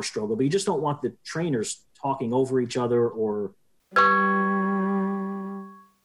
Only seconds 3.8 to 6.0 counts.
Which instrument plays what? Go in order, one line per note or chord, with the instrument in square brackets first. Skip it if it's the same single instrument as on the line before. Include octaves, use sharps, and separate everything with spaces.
[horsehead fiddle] G3 [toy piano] G4 B4 [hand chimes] C#6 G#6